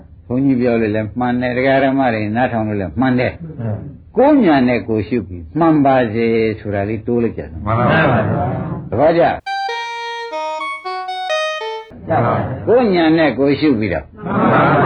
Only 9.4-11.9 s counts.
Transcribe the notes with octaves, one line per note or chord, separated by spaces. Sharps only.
G5
A#4
D#4
C#6
F#4
F#5
D#5
A4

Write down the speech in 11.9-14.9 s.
ကျပါပါကိုယ်ညာနဲ့ကိုယ်ရှုပြီးတော့မှန်ပါ